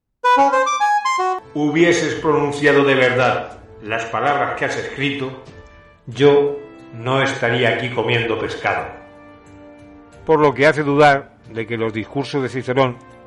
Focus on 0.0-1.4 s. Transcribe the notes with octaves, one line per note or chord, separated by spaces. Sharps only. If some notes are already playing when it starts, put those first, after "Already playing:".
B4
C#4
C5
D6
G#5
C6
F#4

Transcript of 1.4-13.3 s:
hubieses pronunciado de verdad las palabras que has escrito, yo no estaría aquí comiendo pescado. Por lo que hace dudar de que los discursos de Cicerón